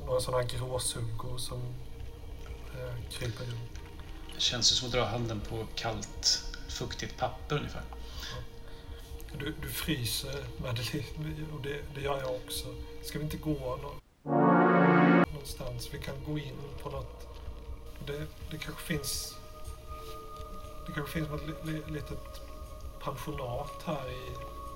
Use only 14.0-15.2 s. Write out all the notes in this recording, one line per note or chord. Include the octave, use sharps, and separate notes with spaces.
D3 F3 A#3 C#4 F#4